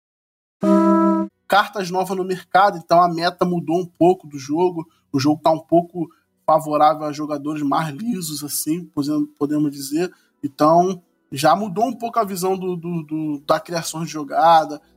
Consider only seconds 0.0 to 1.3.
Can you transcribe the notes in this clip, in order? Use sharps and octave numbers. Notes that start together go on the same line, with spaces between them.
G3 E4 D#5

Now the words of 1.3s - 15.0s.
cartas novas no mercado, então a meta mudou um pouco do jogo. O jogo está um pouco favorável a jogadores mais lisos, assim, podemos dizer. Então, já mudou um pouco a visão do, do, do, da criação de jogada.